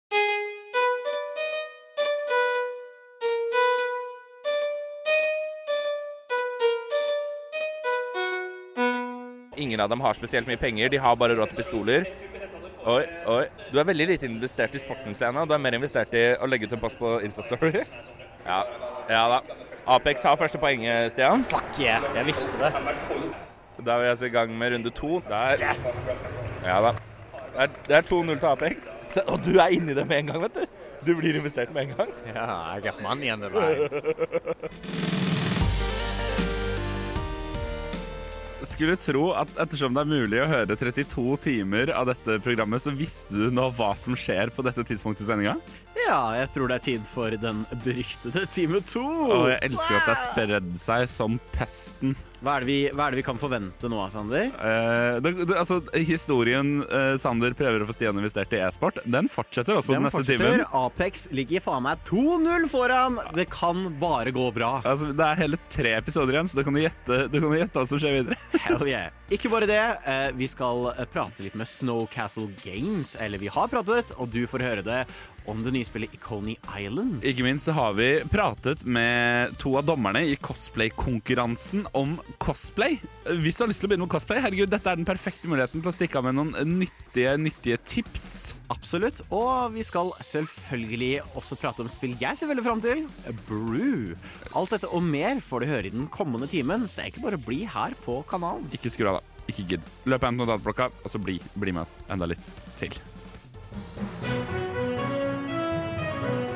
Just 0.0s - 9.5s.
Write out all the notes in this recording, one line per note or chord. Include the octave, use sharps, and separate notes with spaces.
G#4
B4
D5
D#5
D5
B4
A#4
B4
D5
D#5
D5
B4
A#4
D5
D#5
B4
F#4
B3